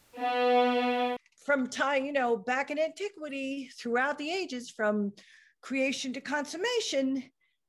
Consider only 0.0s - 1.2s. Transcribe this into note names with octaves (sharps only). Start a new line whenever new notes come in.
B3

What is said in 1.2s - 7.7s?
from time, you know, back in antiquity throughout the ages, from creation to consummation,